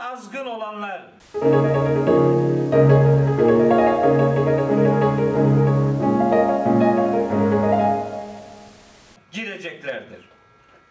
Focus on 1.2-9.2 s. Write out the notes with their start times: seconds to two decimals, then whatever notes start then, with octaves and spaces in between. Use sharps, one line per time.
1.34 G#4
1.41 C#3 A#3 D#4 A#4
1.53 G#4 C#5
1.64 A#4 D#5
1.74 G#4 C#5
1.85 A#4
1.96 G#4
2.07 C#3 F3 A#3 D#4 G#4 C#5
2.72 C#2 C#3 A#3 A#4 D#5
2.89 G#4 C#5
3.05 A#4
3.16 A#4
3.27 G#4
3.38 A#2 A#3 D#4 G#4
3.48 G#4 C#5
3.59 A#4 D#5
3.71 C#5 F5
3.78 D#5 G#5
3.86 C#5 F5
4.03 C#3 A#3 D#4 G#4 C#5
4.19 G#4 C#5
4.36 G#4 C#5
4.46 A#4 D#5
4.58 G#4 C#5
4.68 C#3 G#3 D#4 G#4
4.77 A#4
4.85 G#4 C#5
4.93 A#4
5.01 G#4 C#5
5.18 A#4
5.33 C#2 C#3 G#3 D#4 A#4
5.44 G#4
5.56 A#4
5.67 G#4 C#5
6.00 A#2 G#3 C#4
6.20 F5
6.32 A#4 D#5
6.48 C#5 F5
6.65 A#2 G#3 C#4
6.80 D#5 G#5
6.97 C#5 F5
7.13 A#4
7.30 G#2 G#3 C#4
7.41 A#4
7.52 G#4 C#5
7.62 A#4 D#5
7.72 F5
7.79 D#5 G#5